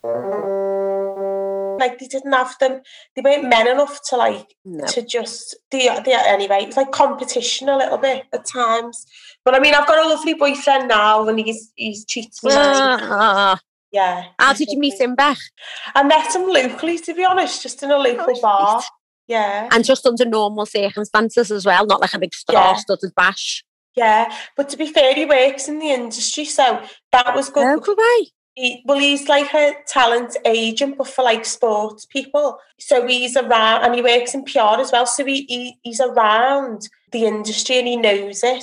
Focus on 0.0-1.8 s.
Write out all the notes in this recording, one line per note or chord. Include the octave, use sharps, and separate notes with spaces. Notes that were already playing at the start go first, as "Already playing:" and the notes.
A#2
B2
G3
G#3
E3
G3
G3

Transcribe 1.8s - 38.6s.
Like, they didn't have them, they weren't men enough to, like, no. to just, they, they, anyway, it's like competition a little bit at times. But I mean, I've got a lovely boyfriend now and he's, he's cheats me. Uh, yeah. How did you meet him, Beth? I met him locally, to be honest, just in a local oh, bar. Yeah. And just under normal circumstances as well, not like a big star-studded yeah. bash. Yeah, but to be fair, he works in the industry, so that was good. Oh, no, way. He, well, he's like a talent agent, but for like sports people. So he's around, and he works in PR as well. So he, he he's around the industry and he knows it.